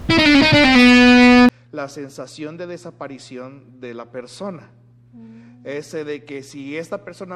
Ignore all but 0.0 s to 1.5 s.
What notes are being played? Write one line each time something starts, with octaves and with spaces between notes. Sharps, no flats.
E4
D#4
D4
C#4
D#4
D4
C4
B3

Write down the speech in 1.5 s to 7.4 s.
La sensación de desaparición de la persona. Mm. Ese de que si esta persona